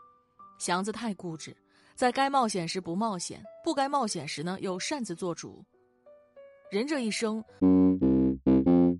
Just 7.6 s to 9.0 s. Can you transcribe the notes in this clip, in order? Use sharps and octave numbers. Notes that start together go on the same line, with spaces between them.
F#2
C2
C2
F2